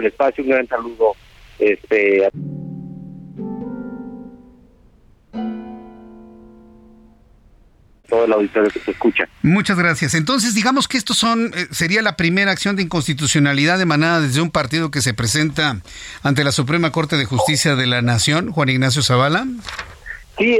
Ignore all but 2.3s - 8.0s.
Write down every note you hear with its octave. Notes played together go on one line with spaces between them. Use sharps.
D3 E3 F#3 C4 C#4
G3 A3 B3 G4 A4
B3 C4 A#4 B4
A3 B3 F4 D5 F#5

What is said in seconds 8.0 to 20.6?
todo el auditorio que se escucha. Muchas gracias. Entonces, digamos que esto son eh, sería la primera acción de inconstitucionalidad emanada desde un partido que se presenta ante la Suprema Corte de Justicia de la Nación, Juan Ignacio Zavala. Sí,